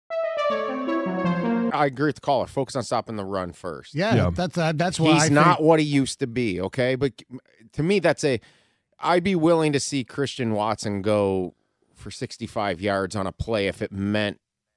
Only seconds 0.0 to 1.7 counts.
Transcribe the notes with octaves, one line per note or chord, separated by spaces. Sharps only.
E5
D#5
D5
A3 C#5
C4
E4 C#5
F#3
C#5
F3 C5
A#3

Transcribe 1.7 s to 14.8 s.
I agree with the caller. Focus on stopping the run first. Yeah, Yeah. that's uh, that's why he's I not think- what he used to be. Okay, but to me, that's a. I'd be willing to see Christian Watson go for 65 yards on a play if it meant